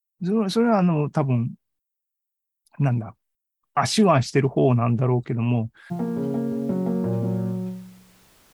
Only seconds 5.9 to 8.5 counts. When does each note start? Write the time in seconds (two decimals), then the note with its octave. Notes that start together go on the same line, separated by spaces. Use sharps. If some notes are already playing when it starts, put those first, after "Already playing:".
Already playing: F3
5.99 A#3
6.16 C#3
6.34 A#3
6.51 C#3
6.69 F#3
6.86 A#3
7.04 A#2
7.23 F#3